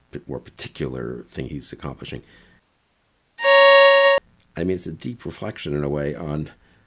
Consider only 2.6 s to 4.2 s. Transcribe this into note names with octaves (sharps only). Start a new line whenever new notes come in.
C#5 A#5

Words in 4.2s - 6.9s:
I mean, it's a deep reflection in a way on